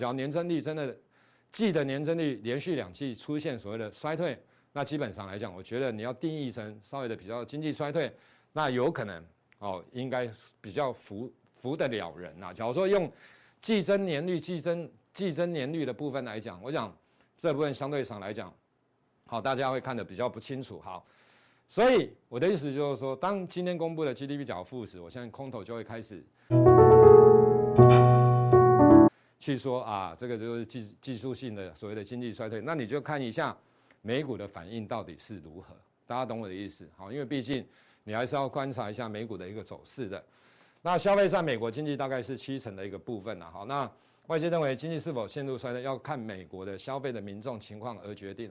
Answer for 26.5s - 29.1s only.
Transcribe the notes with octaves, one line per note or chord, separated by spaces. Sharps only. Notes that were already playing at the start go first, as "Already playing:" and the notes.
Already playing: B2 E4
F#4
A4
A4
G#4
B2 F#4
F#4
D4
E4